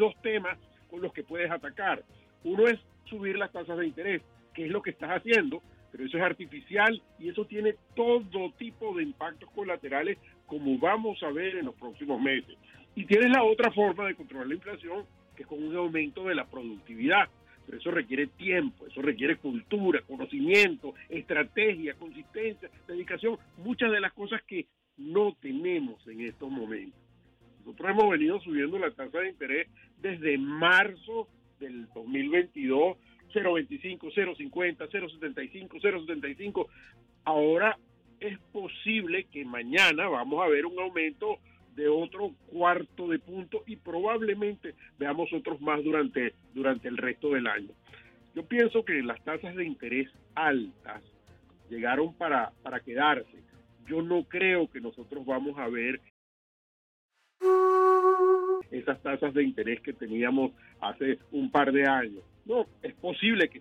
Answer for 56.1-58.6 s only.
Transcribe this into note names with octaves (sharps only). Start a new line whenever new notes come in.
F#4